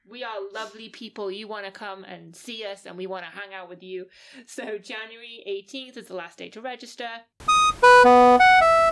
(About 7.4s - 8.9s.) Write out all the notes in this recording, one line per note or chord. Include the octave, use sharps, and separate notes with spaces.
D#6
B4
B3
F#5
E5